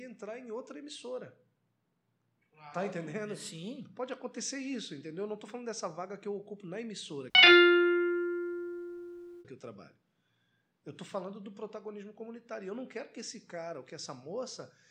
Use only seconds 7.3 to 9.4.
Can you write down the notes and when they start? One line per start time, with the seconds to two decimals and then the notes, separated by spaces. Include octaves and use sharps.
7.35 F#5
7.43 F4 F5